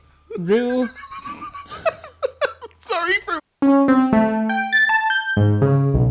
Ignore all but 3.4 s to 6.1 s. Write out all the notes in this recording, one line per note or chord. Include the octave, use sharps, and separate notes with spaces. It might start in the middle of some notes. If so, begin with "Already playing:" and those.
C#4
C4
A3
A3
G5
A6
A5
G6
G#2
C#3
B1